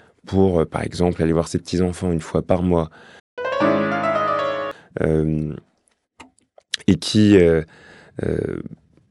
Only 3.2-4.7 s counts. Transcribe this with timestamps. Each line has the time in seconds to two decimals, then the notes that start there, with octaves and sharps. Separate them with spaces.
3.38 B4
3.45 C5
3.52 C#5
3.60 G#2 D#3 G#3 C#4 E4 D5
3.92 F5
4.03 E5
4.15 D#5
4.28 D5
4.39 C#5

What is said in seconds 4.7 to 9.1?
euh, et qui euh, euh,